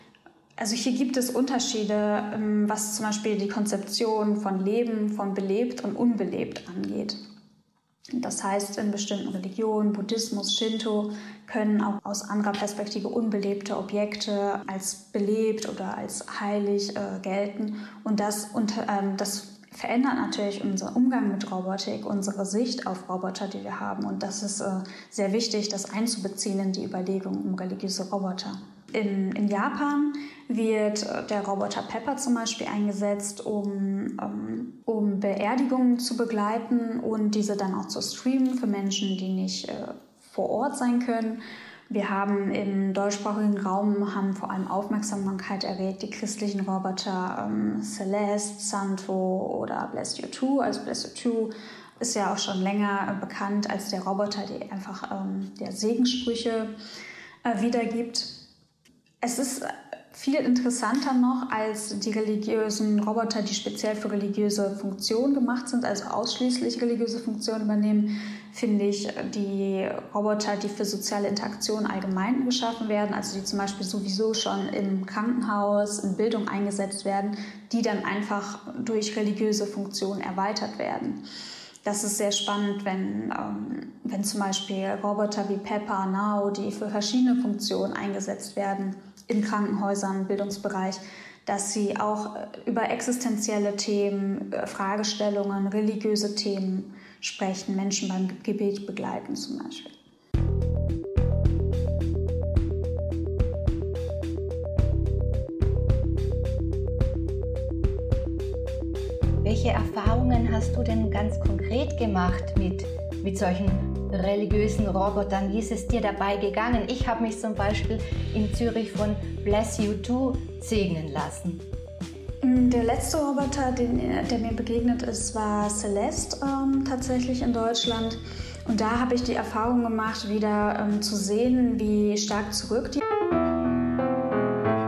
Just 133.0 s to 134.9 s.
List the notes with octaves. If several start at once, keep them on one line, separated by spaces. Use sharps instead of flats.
A4
G#4
F4
E2 E4
B2
E2 C4
B2 G#3
A2 A3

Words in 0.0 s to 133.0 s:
Also hier gibt es Unterschiede, ähm, was zum Beispiel die Konzeption von Leben, von belebt und unbelebt angeht. Das heißt, in bestimmten Religionen, Buddhismus, Shinto, können auch aus anderer Perspektive unbelebte Objekte als belebt oder als heilig äh, gelten. Und das, unter, ähm, das verändert natürlich unseren Umgang mit Robotik, unsere Sicht auf Roboter, die wir haben. Und das ist äh, sehr wichtig, das einzubeziehen in die Überlegung um religiöse Roboter. In, in Japan wird äh, der Roboter Pepper zum Beispiel eingesetzt, um, um, um Beerdigungen zu begleiten und diese dann auch zu streamen für Menschen, die nicht äh, vor Ort sein können. Wir haben im deutschsprachigen Raum haben vor allem Aufmerksamkeit erregt die christlichen Roboter ähm, Celeste, Santo oder Bless You Too. Also Bless You Too ist ja auch schon länger bekannt als der Roboter, der einfach ähm, der Segenssprüche äh, wiedergibt. Es ist viel interessanter noch als die religiösen Roboter, die speziell für religiöse Funktionen gemacht sind, also ausschließlich religiöse Funktionen übernehmen, finde ich die Roboter, die für soziale Interaktion allgemein geschaffen werden, also die zum Beispiel sowieso schon im Krankenhaus, in Bildung eingesetzt werden, die dann einfach durch religiöse Funktionen erweitert werden. Das ist sehr spannend, wenn, ähm, wenn zum Beispiel Roboter wie Pepper, Now, die für verschiedene Funktionen eingesetzt werden, in Krankenhäusern, Bildungsbereich, dass sie auch äh, über existenzielle Themen, äh, Fragestellungen, religiöse Themen sprechen, Menschen beim Gebet begleiten zum Beispiel. Welche Erfahrungen hast du denn ganz konkret gemacht mit, mit solchen religiösen Robotern? Wie ist es dir dabei gegangen? Ich habe mich zum Beispiel in Zürich von Bless You Too segnen lassen. Mm, der letzte Roboter, den, der mir begegnet ist, war Celeste ähm, tatsächlich in Deutschland. Und da habe ich die Erfahrung gemacht, wieder ähm, zu sehen, wie stark zurück die